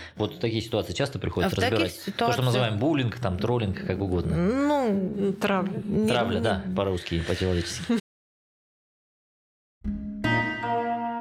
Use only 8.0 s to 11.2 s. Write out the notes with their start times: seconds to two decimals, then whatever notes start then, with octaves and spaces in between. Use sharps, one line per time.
9.84 G#3 C#4
10.24 A#2 D#4 B6
10.63 A#3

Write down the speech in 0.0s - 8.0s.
Вот такие ситуации часто приходится А разбирать. ситуациях- То, что мы называем буллинг, там, троллинг, как угодно. Ну, Травля. Травля, не- да, по-русски, по-человечески.